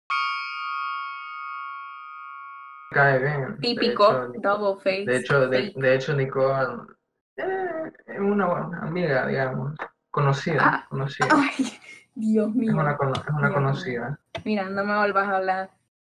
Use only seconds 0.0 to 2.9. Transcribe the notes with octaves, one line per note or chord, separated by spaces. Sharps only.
C#6 D#6 F6 C#7 D7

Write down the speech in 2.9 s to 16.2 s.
cae bien. Típico, double face. De hecho, de, de hecho Nicole eh, es una buena amiga, digamos. Conocida, Ah. conocida. Ay, Dios Es mío. una, es una conocida. Mira, no me vuelvas a hablar.